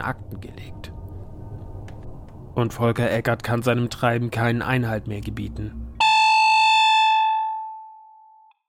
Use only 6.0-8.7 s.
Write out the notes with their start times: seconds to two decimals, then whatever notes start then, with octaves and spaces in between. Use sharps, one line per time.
6.01 G#5 A5